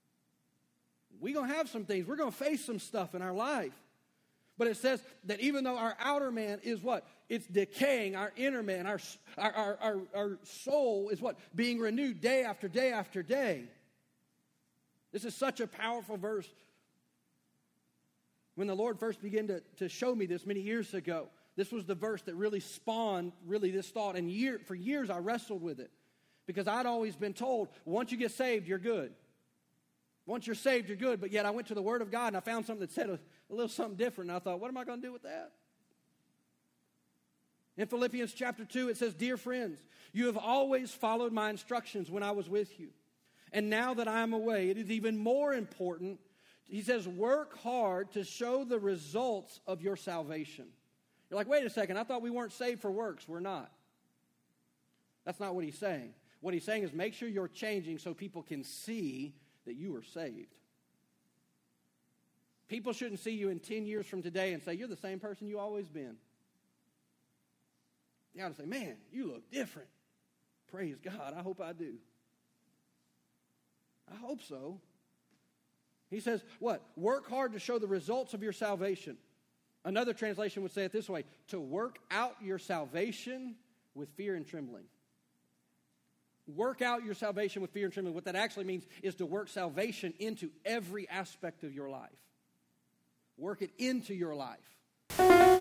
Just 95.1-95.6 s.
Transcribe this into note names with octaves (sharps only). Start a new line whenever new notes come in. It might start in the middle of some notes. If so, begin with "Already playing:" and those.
F#4
F4
F#4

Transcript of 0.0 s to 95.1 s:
We're going to have some things, we're going to face some stuff in our life. But it says that even though our outer man is what? It's decaying, our inner man, our, our, our, our, soul is what? Being renewed day after day after day. This is such a powerful verse. When the Lord first began to, to show me this many years ago, this was the verse that really spawned really this thought. And year, for years I wrestled with it because I'd always been told once you get saved, you're good. Once you're saved, you're good. But yet I went to the Word of God and I found something that said a, a little something different. And I thought, what am I going to do with that? In Philippians chapter 2, it says, Dear friends, you have always followed my instructions when I was with you. And now that I am away, it is even more important. He says, Work hard to show the results of your salvation. You're like, wait a second, I thought we weren't saved for works. We're not. That's not what he's saying. What he's saying is make sure you're changing so people can see that you are saved. People shouldn't see you in 10 years from today and say, You're the same person you always been. They ought to say, Man, you look different. Praise God. I hope I do. I hope so. He says, What? Work hard to show the results of your salvation. Another translation would say it this way to work out your salvation with fear and trembling. Work out your salvation with fear and trembling. What that actually means is to work salvation into every aspect of your life. Work it into your life.